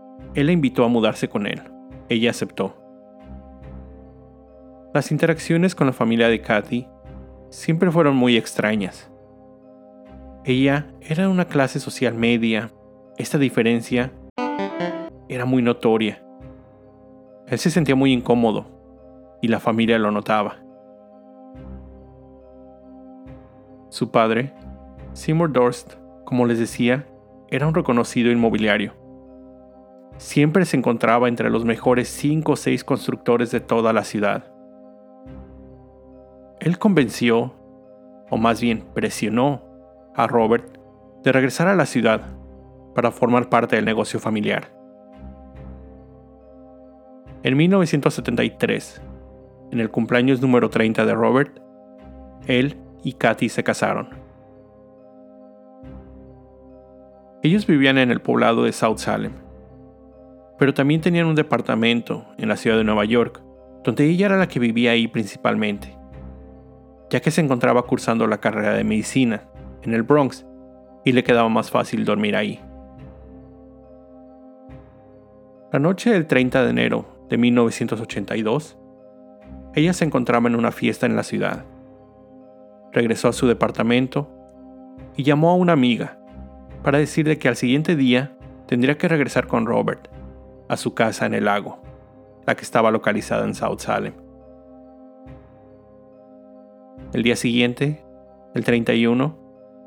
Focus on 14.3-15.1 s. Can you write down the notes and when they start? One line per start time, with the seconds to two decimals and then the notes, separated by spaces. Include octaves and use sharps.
14.38 B3 D4
14.59 G3
14.70 E4
14.80 F3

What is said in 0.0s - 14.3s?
él la invitó a mudarse con él. Ella aceptó. Las interacciones con la familia de Kathy siempre fueron muy extrañas. Ella era de una clase social media, esta diferencia